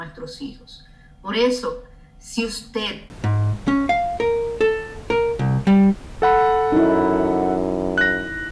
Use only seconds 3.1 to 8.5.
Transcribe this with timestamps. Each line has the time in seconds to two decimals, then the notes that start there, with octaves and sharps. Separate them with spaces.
3.24 G#2
3.68 C#4
3.89 F5
4.20 A#4
4.61 A4
5.10 A#4
5.39 C2
5.67 G3
6.22 A4 F#5 B5
6.72 F#2 D#4 E4
7.98 F#6 A#6